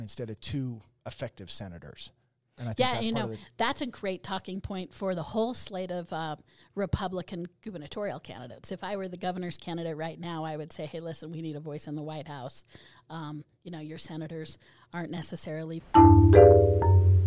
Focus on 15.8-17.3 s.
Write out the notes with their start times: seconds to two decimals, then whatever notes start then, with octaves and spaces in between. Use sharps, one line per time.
15.94 E2 G2 D4 E4 A5
16.33 G4 G#4 B4 D5 F5
16.82 F#2